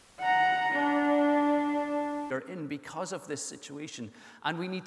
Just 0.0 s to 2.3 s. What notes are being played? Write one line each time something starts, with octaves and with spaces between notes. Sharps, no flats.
F#5 A#5
D4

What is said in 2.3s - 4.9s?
are in because of this situation, and we need